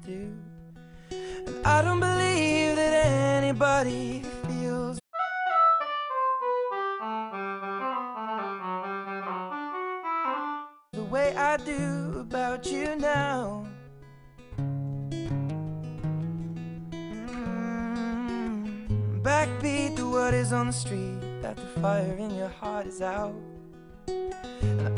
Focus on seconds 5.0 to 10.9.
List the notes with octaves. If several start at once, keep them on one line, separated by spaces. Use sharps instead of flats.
E5
F#5
F#5
E5
D5
C5
B4
G4
A3
G3
G3
C4
B3
A3
A3
G3
F#3
G3
G3
G3
F#3
D4
F#4
E4
C4
D4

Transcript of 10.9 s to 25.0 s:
the way I do about you now. Mm, Backbeat the word is on the street that the fire in your heart is out. And